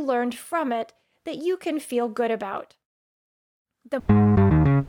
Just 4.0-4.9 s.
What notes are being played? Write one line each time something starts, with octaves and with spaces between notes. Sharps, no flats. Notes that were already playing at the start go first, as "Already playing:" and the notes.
G#2 G#3
G2 G3
D#2 D#3
C#3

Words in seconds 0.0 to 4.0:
learned from it that you can feel good about. The